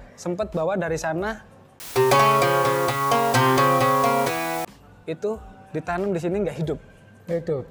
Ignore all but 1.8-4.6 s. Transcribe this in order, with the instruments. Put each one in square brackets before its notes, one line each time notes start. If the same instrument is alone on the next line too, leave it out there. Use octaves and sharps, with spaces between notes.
[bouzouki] C3
C#3 C#4
A3
F3
C#3
C#3
A#3
C3 F3 C4
C#3
C#3
A#3
E3 B3